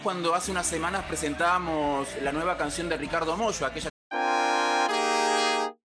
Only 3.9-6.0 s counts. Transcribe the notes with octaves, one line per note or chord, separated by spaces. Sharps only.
C4 D4 F4 A#4 G5 G#5
A#3 D#4 G4 G#4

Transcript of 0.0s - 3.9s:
cuando hace unas semanas presentábamos la nueva canción de Ricardo Mollo, aquella